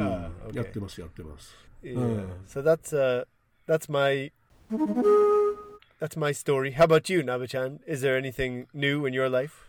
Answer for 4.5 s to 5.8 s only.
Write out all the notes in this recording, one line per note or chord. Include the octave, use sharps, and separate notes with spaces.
A3
D#4
G#3
B3
G#4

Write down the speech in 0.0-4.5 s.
あー OK やってます、やってます。Yeah. So that's uh, that's my